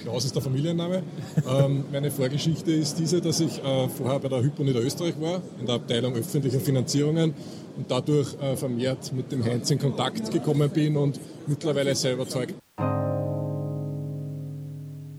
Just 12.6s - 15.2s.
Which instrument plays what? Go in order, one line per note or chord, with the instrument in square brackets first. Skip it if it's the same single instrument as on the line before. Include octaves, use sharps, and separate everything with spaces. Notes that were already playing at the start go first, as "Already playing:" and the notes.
[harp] G#2 D3 C4 D#5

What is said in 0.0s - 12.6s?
Klaus ist der Familienname. ähm, meine Vorgeschichte ist diese, dass ich äh, vorher bei der Hypo Niederösterreich war, in der Abteilung öffentliche Finanzierungen und dadurch äh, vermehrt mit dem Heinz in Kontakt gekommen bin und mittlerweile sehr überzeugt